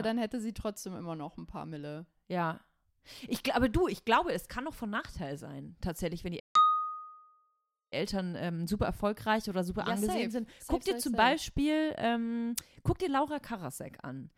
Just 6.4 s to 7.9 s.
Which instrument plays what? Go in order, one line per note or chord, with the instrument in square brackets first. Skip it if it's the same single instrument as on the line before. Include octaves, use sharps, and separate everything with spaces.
[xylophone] D#6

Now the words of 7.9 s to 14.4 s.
Eltern ähm, super erfolgreich oder super Ja, angesehen safe. sind. Safe, guck dir safe, zum safe. Beispiel, ähm, guck dir Laura Karasek an.